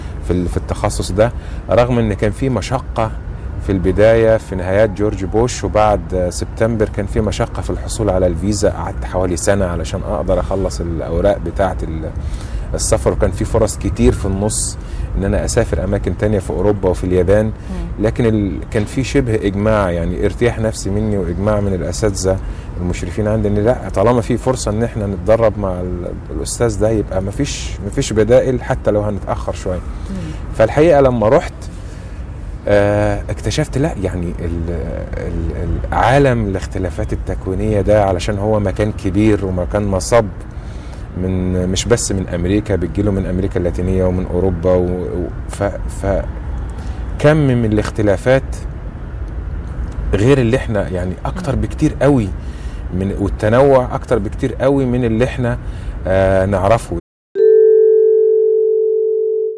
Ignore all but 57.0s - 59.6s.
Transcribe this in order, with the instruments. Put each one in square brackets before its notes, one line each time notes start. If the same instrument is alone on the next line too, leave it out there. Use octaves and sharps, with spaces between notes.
[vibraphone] G4 A4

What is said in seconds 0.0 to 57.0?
في التخصص ده. رغم إن كان في مشقة في البداية في نهايات جورج بوش وبعد سبتمبر كان في مشقة في الحصول على الفيزا. قعدت حوالي سنة علشان أقدر أخلص الأوراق بتاعة ال- السفر وكان في فرص كتير في النص إن أنا أسافر أماكن تانية في أوروبا وفي اليابان. لكن ال... كان في شبه إجماع يعني ارتياح نفسي مني وإجماع من الأساتذة المشرفين عندي إن لأ طالما في فرصة إن إحنا نتدرب مع ال- الأستاذ ده يبقى مفيش مفيش بدائل حتى لو هنتأخر شوية. فالحقيقة لما رحت اكتشفت لا يعني ال- ال- العالم الاختلافات التكوينية ده علشان هو مكان كبير ومكان مصب من مش بس من أمريكا بتجيله من أمريكا اللاتينية ومن أوروبا و- ف, ف كم من الاختلافات غير اللي إحنا يعني أكتر بكتير قوي من والتنوع أكتر بكتير قوي من اللي إحنا آه نعرفه.